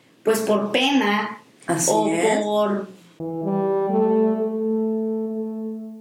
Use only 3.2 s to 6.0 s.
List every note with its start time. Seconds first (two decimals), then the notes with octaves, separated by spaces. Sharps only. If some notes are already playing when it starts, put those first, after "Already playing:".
Already playing: E3
3.43 G3
3.89 A3
4.35 A3
5.28 A3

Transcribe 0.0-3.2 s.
pues por pena, o por,